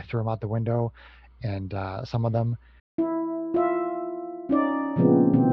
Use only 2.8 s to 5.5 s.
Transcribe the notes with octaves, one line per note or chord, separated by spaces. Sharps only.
E4
F4 E5
C#4 D#4 D5
A#2 C#3 F3 G#3 B3 C4
B2 D#3 C4